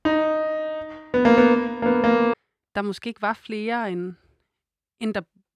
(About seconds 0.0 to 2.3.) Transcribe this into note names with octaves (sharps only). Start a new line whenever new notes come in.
D#4
B3
A#3
B3
A#3
B3
A#3